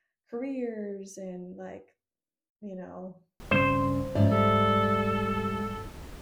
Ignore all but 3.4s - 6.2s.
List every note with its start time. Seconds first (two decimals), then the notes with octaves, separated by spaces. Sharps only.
3.51 G2 C#3 C4 C5
4.15 G#2 F3 C#4 D5 E5
4.31 G3 A4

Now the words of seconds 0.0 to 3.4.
careers and like you know